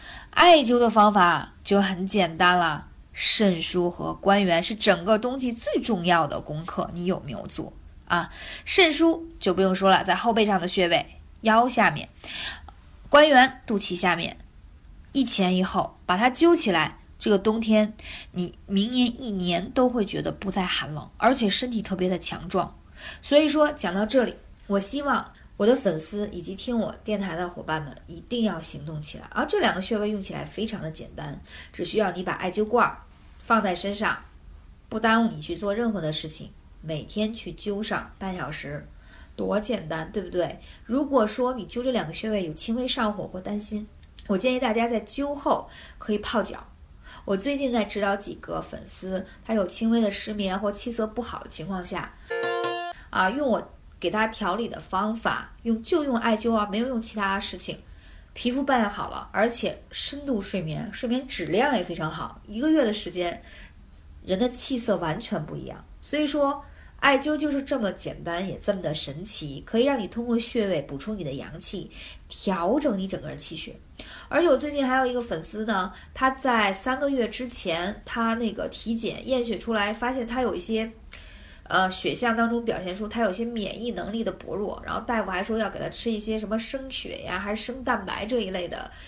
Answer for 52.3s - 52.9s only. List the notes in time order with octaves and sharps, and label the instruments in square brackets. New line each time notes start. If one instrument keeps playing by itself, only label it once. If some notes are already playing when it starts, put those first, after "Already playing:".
Already playing: [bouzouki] F3 [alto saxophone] A#4
[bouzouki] F4
F4